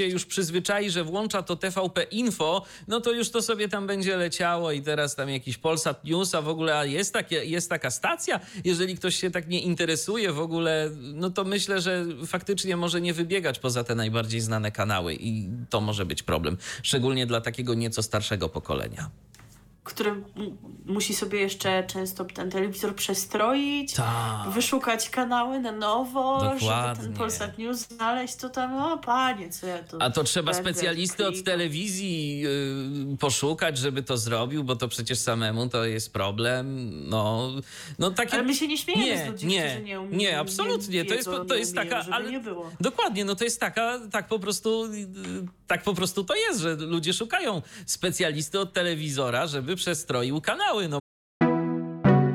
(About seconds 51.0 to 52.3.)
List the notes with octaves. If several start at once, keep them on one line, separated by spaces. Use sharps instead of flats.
E3 B3 E4
C#3 G3 B3 F#4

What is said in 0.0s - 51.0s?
się już przyzwyczai, że włącza to TVP Info, no to już to sobie tam będzie leciało i teraz tam jakiś Polsat News, a w ogóle a jest, takie, jest taka stacja. Jeżeli ktoś się tak nie interesuje w ogóle, no to myślę, że faktycznie może nie wybiegać poza te najbardziej znane kanały i to może być problem. Szczególnie dla takiego nieco starszego pokolenia. Który m- musi sobie jeszcze często ten telewizor przestroić, Tak. wyszukać kanały na nowo, żeby Dokładnie. ten Polsat News znaleźć, to tam, o panie, co ja tu... A to trzeba będę specjalisty od telewizji yy, poszukać, żeby to zrobił, bo to przecież samemu to jest problem. No, no takie... Ale my się nie śmiejemy nie, z ludzi, nie, którzy nie umieją. nie, absolutnie. to jest, wiedzą, to nie jest umieją, taka, żeby ale nie było. dokładnie, no to jest taka, tak po prostu, tak po prostu to jest, że ludzie szukają specjalisty od telewizora, żeby przestroił kanały, no